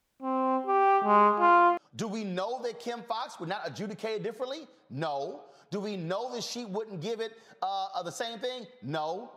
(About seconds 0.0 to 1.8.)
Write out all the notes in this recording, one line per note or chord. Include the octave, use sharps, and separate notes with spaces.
C4
G4
G#3
F4